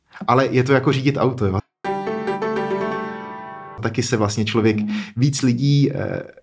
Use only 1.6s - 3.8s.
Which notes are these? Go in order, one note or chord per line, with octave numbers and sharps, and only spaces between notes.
G3 G4
A3 A4
G3 G4
A3 A4
G3 G4
G3
A3
A3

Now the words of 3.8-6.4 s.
taky se vlastně člověk, víc lidí, eh,